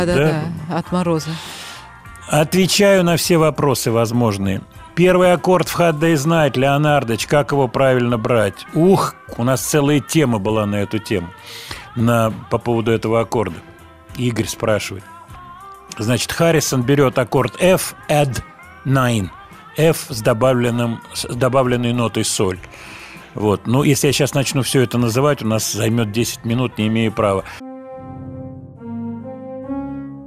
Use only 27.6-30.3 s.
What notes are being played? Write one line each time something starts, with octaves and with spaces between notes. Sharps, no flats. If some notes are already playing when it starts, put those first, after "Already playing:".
Already playing: C4
G1 F2 C3
G#1 G#2 A#3
C4
C#2 C#3 C#4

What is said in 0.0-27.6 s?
да? да, от мороза. Отвечаю на все вопросы возможные. Первый аккорд в Day's Night, Леонардович, как его правильно брать? Ух, у нас целая тема была на эту тему, на, по поводу этого аккорда. Игорь спрашивает. Значит, Харрисон берет аккорд F, add 9. F с, добавленным, с добавленной нотой соль. Вот. Ну, если я сейчас начну все это называть, у нас займет 10 минут, не имею права.